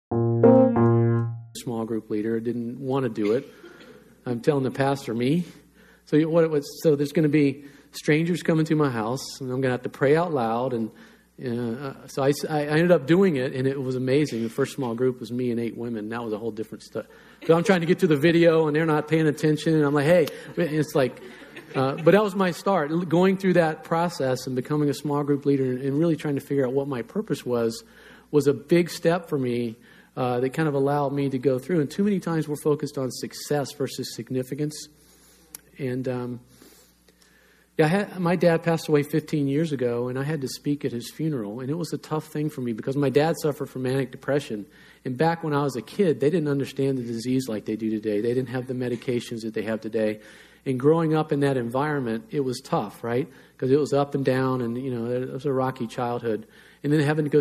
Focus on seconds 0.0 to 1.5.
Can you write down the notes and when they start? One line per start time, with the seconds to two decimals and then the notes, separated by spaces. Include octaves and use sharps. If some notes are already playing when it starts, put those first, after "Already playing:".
0.11 A#2
0.43 A#3 C4
0.76 A#2